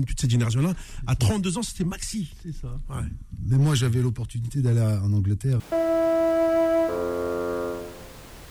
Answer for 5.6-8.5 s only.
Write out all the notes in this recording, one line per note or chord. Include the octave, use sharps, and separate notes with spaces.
E4
F2